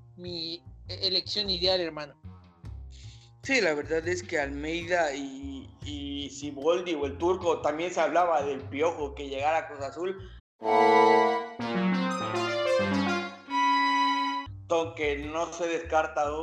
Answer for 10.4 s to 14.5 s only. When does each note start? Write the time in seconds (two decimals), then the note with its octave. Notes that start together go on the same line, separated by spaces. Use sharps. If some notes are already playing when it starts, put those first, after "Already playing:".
10.63 A2 A#3 F#5 B5
11.59 A#2
11.74 F#3
11.92 C4
12.09 D#6
12.20 A2
12.33 F4
12.47 D5
12.65 C5
12.79 G2
12.91 C#4
13.06 F4
13.48 C#4 B5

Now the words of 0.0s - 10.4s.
mi elección ideal, hermano. Sí, la verdad es que Almeida y, y Siboldi o el turco también se hablaba del piojo que llegara a Cruz Azul,